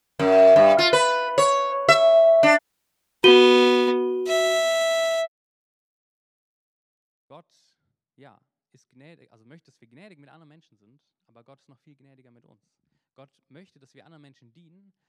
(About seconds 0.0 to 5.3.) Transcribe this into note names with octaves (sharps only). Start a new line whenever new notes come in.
F#2
G2
F4
B4
C#5
E5
D4
B3 F#4 D#7 G7
E5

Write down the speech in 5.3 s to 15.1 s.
Gott, ja, ist gnädig, also möchte, dass wir gnädig mit anderen Menschen sind, aber Gott ist noch viel gnädiger mit uns. Gott möchte, dass wir anderen Menschen dienen,